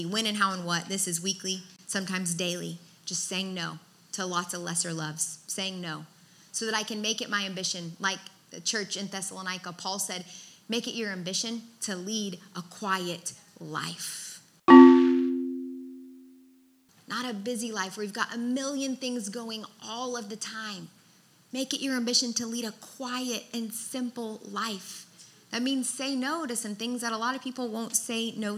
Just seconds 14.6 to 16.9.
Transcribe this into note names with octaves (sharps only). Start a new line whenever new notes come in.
C4 F4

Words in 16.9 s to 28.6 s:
not a busy life where you've got a million things going all of the time. Make it your ambition to lead a quiet and simple life. That means say no to some things that a lot of people won't say no